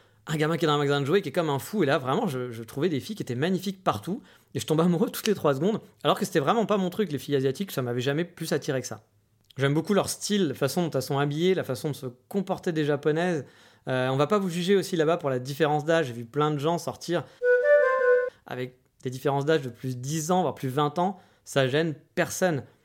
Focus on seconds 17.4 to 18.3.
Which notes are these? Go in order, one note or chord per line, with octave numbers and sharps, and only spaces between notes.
B4
D5
C5
B4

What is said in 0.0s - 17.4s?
un gamin qui est dans un magasin de jouets qui est comme un fou. Et là, vraiment, je, trouvais des filles qui étaient magnifiques partout. Et je tombais amoureux toutes les trois secondes. Alors que c'était vraiment pas mon truc, les filles asiatiques, ça m'avait jamais plus attiré que ça. J'aime beaucoup leur style, la façon dont elles sont habillées, la façon de se comporter des japonaises. Euh, on va pas vous juger aussi là-bas pour la différence d'âge. J'ai vu plein de gens sortir